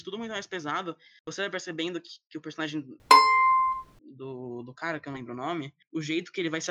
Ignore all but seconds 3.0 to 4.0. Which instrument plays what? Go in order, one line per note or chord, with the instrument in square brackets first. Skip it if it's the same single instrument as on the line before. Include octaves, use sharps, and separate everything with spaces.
[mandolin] C6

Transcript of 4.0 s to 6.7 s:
do, do cara, que eu não lembro o nome, o jeito que ele vai se